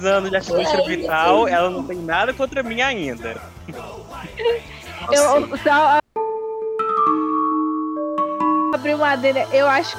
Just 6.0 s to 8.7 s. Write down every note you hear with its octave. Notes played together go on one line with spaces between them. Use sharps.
A4 A5
A4
E6
D#6
D6
D#4 C#6
D#4
D5
C#6
D#4 B5